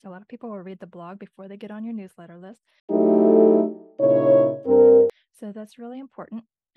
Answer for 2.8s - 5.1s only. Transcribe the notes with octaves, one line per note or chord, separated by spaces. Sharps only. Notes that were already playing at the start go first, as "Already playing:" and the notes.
F#3 A3 D#4 E4 G4 A4
A#2 C#3 D#4 E4 C#5
G2 C4 A#4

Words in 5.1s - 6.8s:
So that's really important.